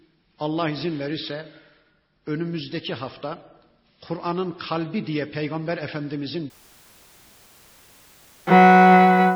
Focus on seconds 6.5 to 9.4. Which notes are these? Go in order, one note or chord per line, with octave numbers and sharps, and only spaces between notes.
F#3 B4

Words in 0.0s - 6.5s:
Allah izin verirse önümüzdeki hafta Kur'an'ın kalbi diye Peygamber Efendimizin